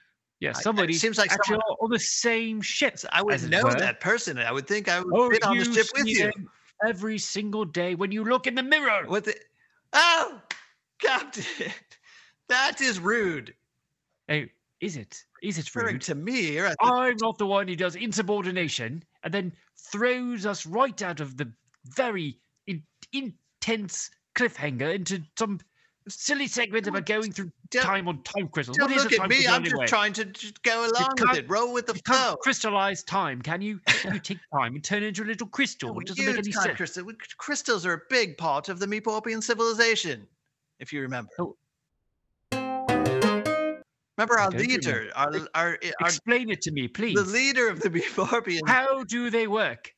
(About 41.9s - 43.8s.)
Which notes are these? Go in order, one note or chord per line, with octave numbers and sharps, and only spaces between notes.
C4
D#2 B3 F#4
C3
G#3 A#4 C5
D#4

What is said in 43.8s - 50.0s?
remember our leader, our, our, our, Explain it to me, please. the leader of the Meeporpian, How do they work?